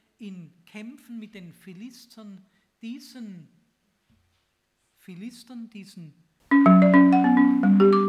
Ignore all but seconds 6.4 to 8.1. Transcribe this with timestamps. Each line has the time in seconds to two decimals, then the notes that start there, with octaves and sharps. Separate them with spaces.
6.51 C#4
6.66 F#3
6.82 D5
6.94 C#4
7.13 F#5
7.24 B3
7.37 C#4
7.63 G3
7.80 G4
7.93 D6